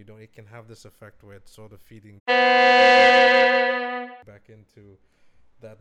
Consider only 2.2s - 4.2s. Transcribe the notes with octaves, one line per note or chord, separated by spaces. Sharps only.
B3 C5